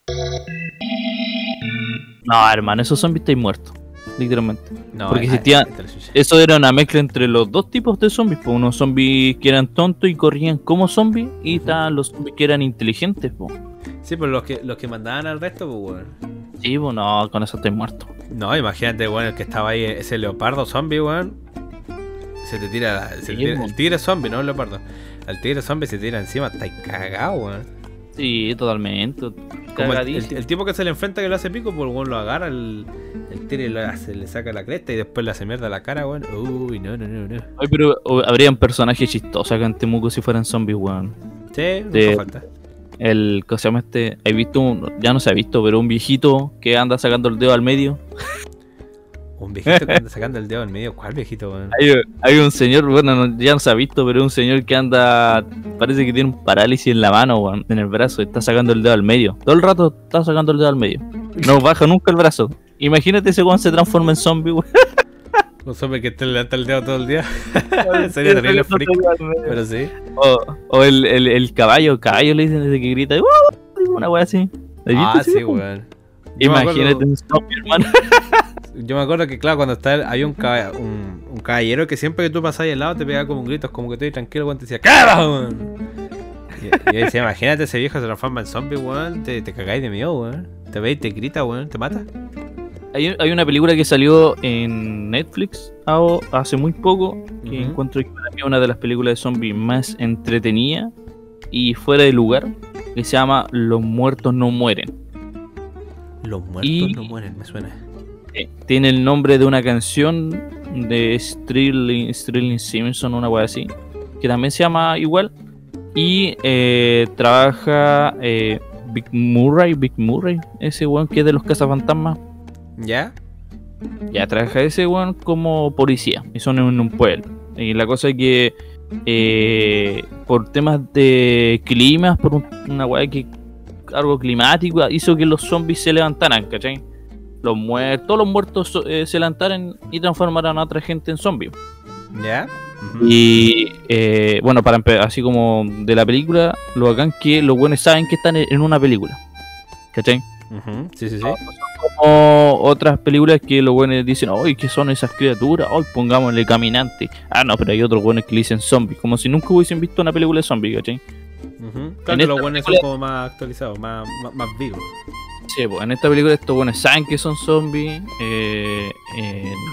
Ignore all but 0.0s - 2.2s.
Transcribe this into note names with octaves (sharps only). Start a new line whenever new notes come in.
D2 C#3 F#4 B4 E5 F5
E3
G#3 A#3 B3 E5 G5
A#2 D3 A3 A#3